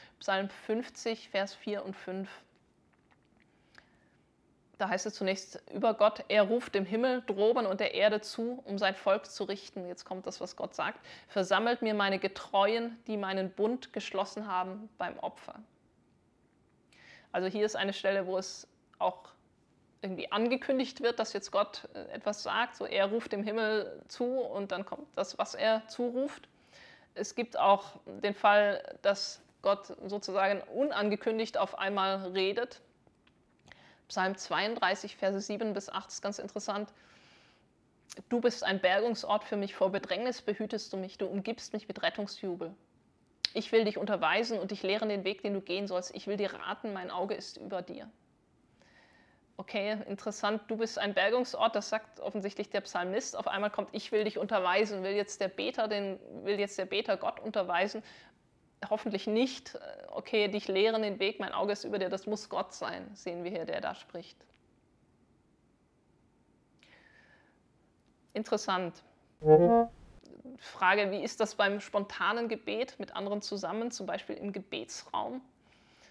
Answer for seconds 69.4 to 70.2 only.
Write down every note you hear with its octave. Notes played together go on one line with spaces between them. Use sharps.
D#3
F3
A#3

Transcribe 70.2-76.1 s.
Frage, wie ist das beim spontanen Gebet mit anderen zusammen, zum Beispiel im Gebetsraum?